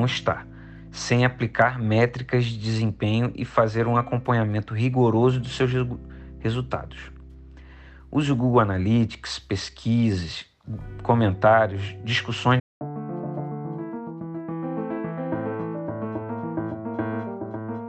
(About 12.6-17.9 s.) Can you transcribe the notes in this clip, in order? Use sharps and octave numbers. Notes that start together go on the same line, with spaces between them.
D3
A3
F3
D3
D3
A3
E3
E4
A#3
E3
E3
E4
E3
C4
A3
E4
E3
C4
A2
A3
E3
D4
A2
A3
A2
A#3
E3
A2
A2
A#3
A2
A#3
G3
A2
A2
A#3